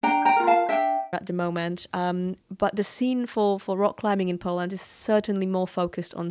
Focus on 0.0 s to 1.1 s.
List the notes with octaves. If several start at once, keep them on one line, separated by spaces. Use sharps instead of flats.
D4 G5 A#5
G5 A#5
F4 A#4
F5 A5
D4 E5 G5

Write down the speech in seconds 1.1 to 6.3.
at the moment. Um, but the scene for, for rock climbing in Poland is certainly more focused on